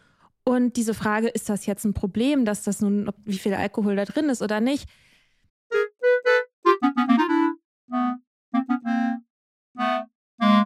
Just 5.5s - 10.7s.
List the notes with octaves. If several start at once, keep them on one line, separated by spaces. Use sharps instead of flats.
G#4 A#4
B4
A4 B4
F4 G4
B3 C#4
B3 C#4
A#3 C4
D#4 F4
D4 E4
A3 B3
A#3 C4
B3 C#4
A#3 C4
A3 B3
G#3 A#3